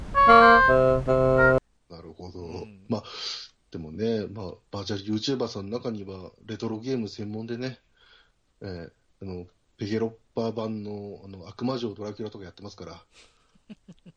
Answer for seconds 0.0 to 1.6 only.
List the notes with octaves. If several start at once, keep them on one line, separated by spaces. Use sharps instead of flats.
C#5
A#3
C5
C3
C3
A#4